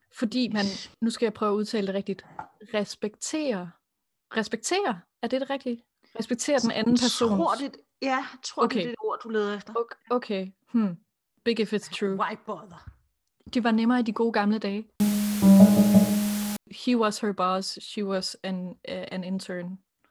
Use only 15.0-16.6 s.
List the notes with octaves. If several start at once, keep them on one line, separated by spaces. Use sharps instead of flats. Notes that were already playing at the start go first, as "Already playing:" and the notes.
Already playing: G#3
G3
G#3
G#3
G#3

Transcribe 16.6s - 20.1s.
He was her boss, she was an, uh, an intern.